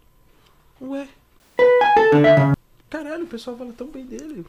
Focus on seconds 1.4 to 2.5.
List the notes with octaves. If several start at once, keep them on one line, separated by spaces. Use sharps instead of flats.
B4
G#5
A4
D3
E5
C#3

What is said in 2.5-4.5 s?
Caralho, o pessoal fala tão bem dele.